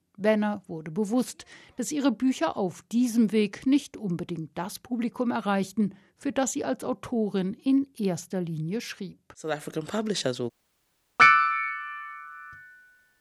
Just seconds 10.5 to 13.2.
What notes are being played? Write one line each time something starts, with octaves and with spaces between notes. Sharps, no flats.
D6 E6 F#6 A6 C#7 D7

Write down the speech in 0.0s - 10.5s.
Wenner wurde bewusst, dass ihre Bücher auf diesem Weg nicht unbedingt das Publikum erreichten, für das sie als Autorin in erster Linie schrieb.